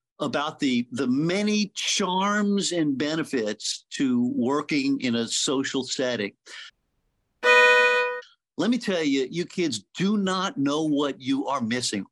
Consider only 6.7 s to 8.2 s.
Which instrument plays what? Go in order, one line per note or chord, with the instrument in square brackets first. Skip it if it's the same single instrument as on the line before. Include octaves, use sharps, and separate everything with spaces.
[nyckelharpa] B4 D#5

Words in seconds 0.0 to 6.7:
about the the many charms and benefits to working in a social setting.